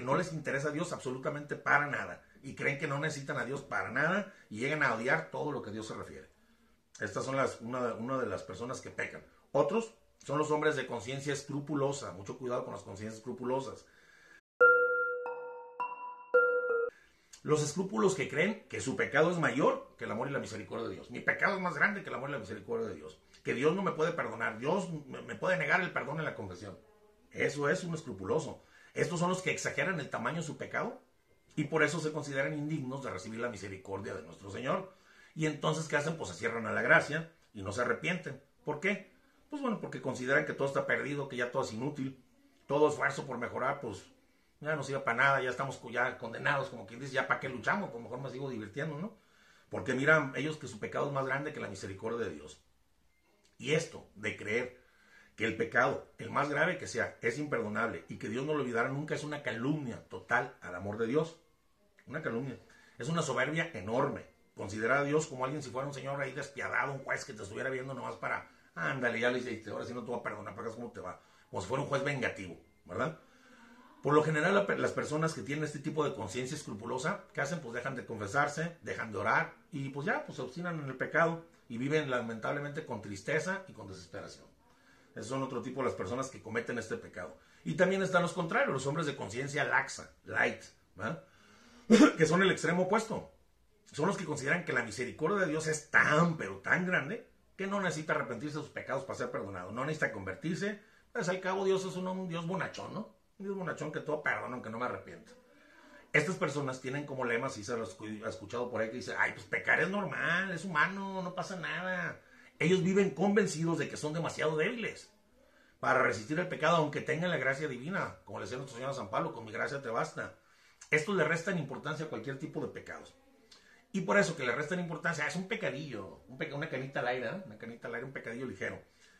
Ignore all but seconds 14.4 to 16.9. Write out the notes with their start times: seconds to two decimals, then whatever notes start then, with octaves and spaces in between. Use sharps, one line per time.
14.61 B4
15.26 A#5
15.80 B5
16.34 B4
16.70 A#4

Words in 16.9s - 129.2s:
los escrúpulos que creen que su pecado es mayor que el amor y la misericordia de Dios. Mi pecado es más grande que el amor y la misericordia de Dios. Que Dios no me puede perdonar. Dios me puede negar el perdón en la confesión. Eso es un escrupuloso. Estos son los que exageran el tamaño de su pecado y por eso se consideran indignos de recibir la misericordia de nuestro Señor. Y entonces, ¿qué hacen? Pues se cierran a la gracia y no se arrepienten. ¿Por qué? Pues bueno, porque consideran que todo está perdido, que ya todo es inútil. Todo esfuerzo por mejorar, pues ya no sirve para nada, ya estamos condenados, como quien dice, ya para qué luchamos, pues mejor me sigo divirtiendo, ¿no? Porque miran ellos que su pecado es más grande que la misericordia de Dios. Y esto de creer que el pecado, el más grave que sea, es imperdonable y que Dios no lo olvidará nunca es una calumnia total al amor de Dios. Una calumnia. Es una soberbia enorme. Considerar a Dios como alguien si fuera un señor ahí despiadado, un juez que te estuviera viendo nomás para, ándale, ya le hiciste, ahora sí no te voy a perdonar, para cómo te va. Como si fuera un juez vengativo, ¿verdad? Por lo general, las personas que tienen este tipo de conciencia escrupulosa, ¿qué hacen? Pues dejan de confesarse, dejan de orar y pues ya, pues se obstinan en el pecado y viven lamentablemente con tristeza y con desesperación. Esos son otro tipo de las personas que cometen este pecado. Y también están los contrarios, los hombres de conciencia laxa, light, que son el extremo opuesto. Son los que consideran que la misericordia de Dios es tan, pero tan grande, que no necesita arrepentirse de sus pecados para ser perdonado, no necesita convertirse. Pues al cabo Dios es un Dios bonachón, ¿no? Dios bonachón que todo perdono, aunque no me arrepiento. Estas personas tienen como lema, si se lo he escuchado por ahí, que dice, ay, pues pecar es normal, es humano, no pasa nada. Ellos viven convencidos de que son demasiado débiles para resistir el pecado, aunque tengan la gracia divina, como le decía nuestro Señor San Pablo, con mi gracia te basta. Esto le restan importancia a cualquier tipo de pecados. Y por eso que le restan importancia, es un pecadillo, una canita al aire, ¿eh? una canita al aire, un pecadillo ligero.